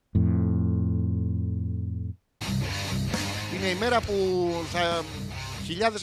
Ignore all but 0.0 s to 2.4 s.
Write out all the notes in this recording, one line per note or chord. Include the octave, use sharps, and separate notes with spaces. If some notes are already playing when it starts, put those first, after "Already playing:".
F2 A2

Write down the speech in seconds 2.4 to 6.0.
Είναι η μέρα που θα. Χιλιάδες.